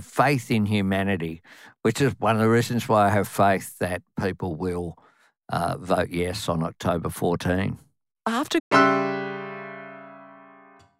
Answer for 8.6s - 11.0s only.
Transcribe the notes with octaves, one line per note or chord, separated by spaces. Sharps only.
C#3 G3 E5 C6 E6 F#6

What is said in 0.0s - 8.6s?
faith in humanity, which is one of the reasons why I have faith that people will uh, vote yes on October 14. After